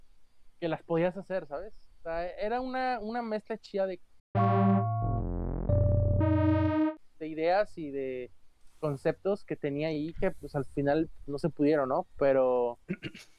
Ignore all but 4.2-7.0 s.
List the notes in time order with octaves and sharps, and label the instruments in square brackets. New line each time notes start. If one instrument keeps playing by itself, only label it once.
[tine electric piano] A2 F5 C#6 [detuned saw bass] G3
[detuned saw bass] F1
[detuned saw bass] D1 [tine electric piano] F#2 A#2 D5
[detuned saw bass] D#4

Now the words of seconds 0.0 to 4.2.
que las podías hacer, ¿sabes? O sea, era una, una mezcla chida de,